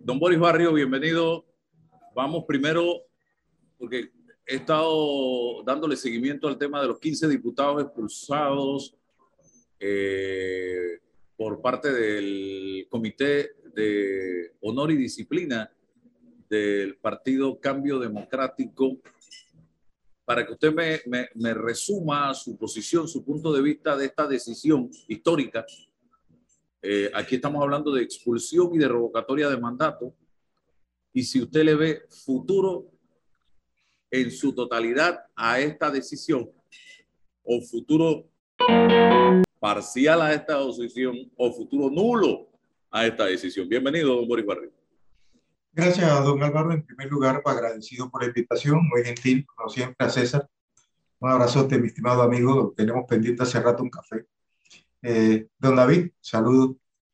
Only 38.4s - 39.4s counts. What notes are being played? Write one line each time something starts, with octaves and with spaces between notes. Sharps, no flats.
B4
F#2 A#3 A#4
A#3 A#4
F#3 B3 B4